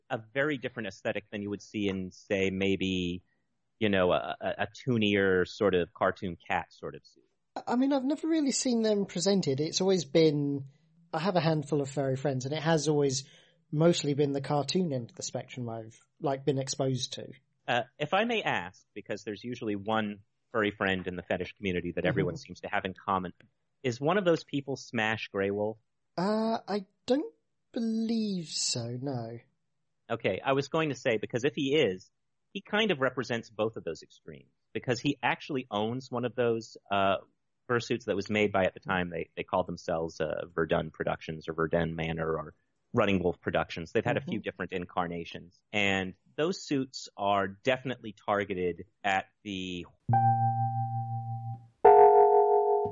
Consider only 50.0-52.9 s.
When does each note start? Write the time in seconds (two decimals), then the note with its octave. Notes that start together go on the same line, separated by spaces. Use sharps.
50.09 A#2 G5
51.85 G#4 A#4 F5 F#5 A5 A#5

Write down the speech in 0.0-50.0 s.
a very different aesthetic than you would see in, say, maybe, you know, a, a, a toonier sort of cartoon cat sort of suit. I mean, I've never really seen them presented. It's always been, I have a handful of furry friends and it has always mostly been the cartoon end of the spectrum I've like been exposed to. Uh, if I may ask, because there's usually one furry friend in the fetish community that everyone seems to have in common, is one of those people Smash Grey Wolf? Uh, I don't believe so, no. Okay, I was going to say because if he is, he kind of represents both of those extremes because he actually owns one of those uh, fursuits that was made by at the time they they called themselves uh, Verdun Productions or Verdun Manor or Running Wolf Productions. They've had a few different incarnations, and those suits are definitely targeted at the